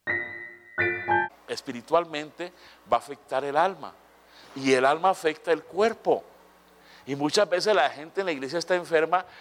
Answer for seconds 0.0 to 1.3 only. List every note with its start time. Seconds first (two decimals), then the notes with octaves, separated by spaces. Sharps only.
0.07 A#6 B6
0.78 F#6 A6 B6 D7
1.08 G#5 A5 G6